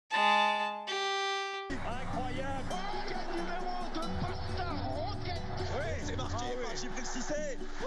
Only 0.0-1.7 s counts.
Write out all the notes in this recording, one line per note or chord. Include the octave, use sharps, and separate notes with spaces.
G#3 A5
G4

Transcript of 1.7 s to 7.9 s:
Incroyable. Quel numéro de Pasta Roquette C'est marqué par Djibril Cissé.